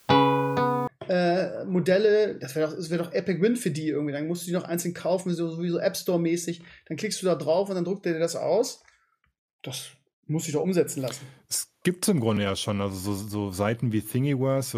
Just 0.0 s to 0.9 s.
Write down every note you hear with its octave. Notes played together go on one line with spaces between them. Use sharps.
C#3 B4
B3